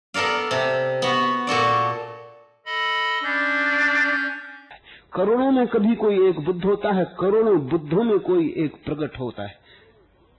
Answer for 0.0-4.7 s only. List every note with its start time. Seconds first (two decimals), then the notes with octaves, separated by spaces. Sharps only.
0.14 B3 A4 A#4 D5 F5
0.51 C3
1.02 B3 F#4
1.47 A#2 F#4 A4 D5
2.66 A4 D#5 B5
3.23 C#4 D4 G6